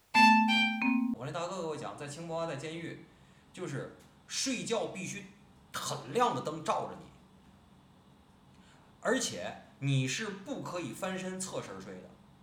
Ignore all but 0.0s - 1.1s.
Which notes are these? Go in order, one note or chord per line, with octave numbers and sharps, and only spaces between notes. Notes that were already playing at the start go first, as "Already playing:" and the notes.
A3 B3 A5
G5
A#3 C4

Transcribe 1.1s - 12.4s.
我那大哥给我讲，在青波洼在监狱，就是睡觉必须很亮的灯照着你，而且你是不可以翻身侧身睡的，